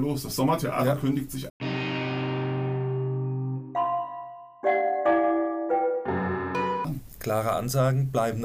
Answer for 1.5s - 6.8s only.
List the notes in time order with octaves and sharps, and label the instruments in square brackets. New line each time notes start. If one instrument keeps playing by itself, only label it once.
[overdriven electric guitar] C3 D#4
[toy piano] F5 B5 C6
D4 G4 D5 F5 F#5
E4 D5 F5 G#5 D6
F4 B4 G5
[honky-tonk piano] F1 F#2
[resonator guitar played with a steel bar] B4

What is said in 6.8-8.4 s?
an. Klare Ansagen bleiben